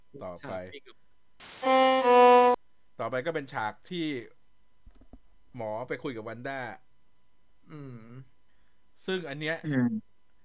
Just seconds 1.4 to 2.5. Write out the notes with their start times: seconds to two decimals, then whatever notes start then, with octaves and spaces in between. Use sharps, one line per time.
1.64 C4
2.03 B3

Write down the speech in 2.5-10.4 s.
ต่อไปก็เป็นฉากที่ หมอไปคุยกับ Wanda อืมซึ่งอันเนี้ยอืม